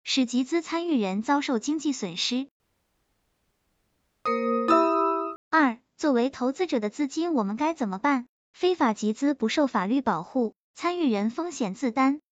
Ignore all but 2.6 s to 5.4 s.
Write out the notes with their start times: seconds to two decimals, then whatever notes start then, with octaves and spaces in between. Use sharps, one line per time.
4.25 A#3 A#4 C5 D#6
4.68 E4 G4 E5 B5 D#6 E6